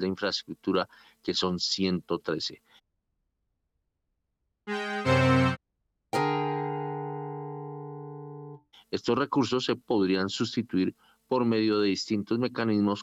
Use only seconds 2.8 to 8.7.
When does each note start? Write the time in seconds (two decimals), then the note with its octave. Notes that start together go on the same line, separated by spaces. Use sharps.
4.67 G#3 G5
5.04 F#2 C3 C4 C5 E6 C#7
6.13 D3 G#4 A#4 G5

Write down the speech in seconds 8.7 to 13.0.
Estos recursos se podrían sustituir por medio de distintos mecanismos